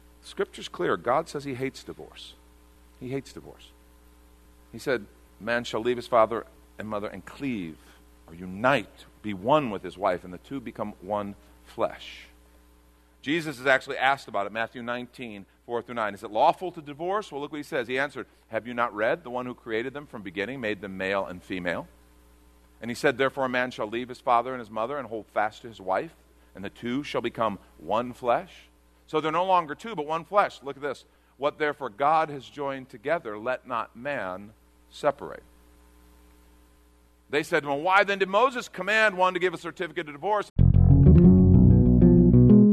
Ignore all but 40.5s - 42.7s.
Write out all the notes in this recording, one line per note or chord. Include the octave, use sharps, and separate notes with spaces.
F1
F1
C#3
D#2 F#3
F3
F1 F#2 F#3
F1
B1
B2
B1
B2 F3
B1
B2
G#3